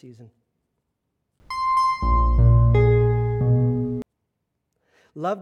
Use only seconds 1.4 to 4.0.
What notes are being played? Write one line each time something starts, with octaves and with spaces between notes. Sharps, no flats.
C6
C6
A#1
A#2
G#4
B2